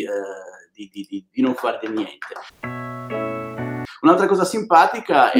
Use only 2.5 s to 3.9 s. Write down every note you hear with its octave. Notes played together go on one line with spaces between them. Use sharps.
B2 C#5 E5
A3 C#4 E4 C#5 E5
B2 D4 F#4